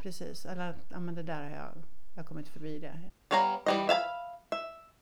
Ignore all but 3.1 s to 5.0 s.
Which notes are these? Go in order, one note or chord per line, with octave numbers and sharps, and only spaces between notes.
G3 B3 C#5 F5 A#5
E3 G3 D#5
E5 F5 G#5 B5
E5